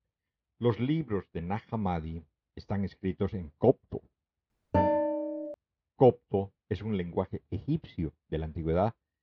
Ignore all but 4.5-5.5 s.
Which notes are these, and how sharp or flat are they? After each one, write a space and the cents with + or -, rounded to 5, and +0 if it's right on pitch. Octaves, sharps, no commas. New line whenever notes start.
D#4 +0 D5 +0 A5 +35